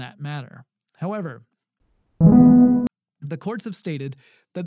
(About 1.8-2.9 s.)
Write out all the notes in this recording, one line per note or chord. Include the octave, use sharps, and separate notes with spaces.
E3
G#3
B3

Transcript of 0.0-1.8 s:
that matter. However,